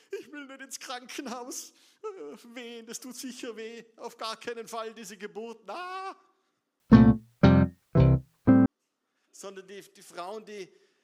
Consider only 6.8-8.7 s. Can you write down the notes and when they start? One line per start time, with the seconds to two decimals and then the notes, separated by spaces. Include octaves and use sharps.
6.92 C2 A#2 A3 C4
7.43 F2 C3 G3
7.95 C2 C3 E3
8.47 A2 G3 C4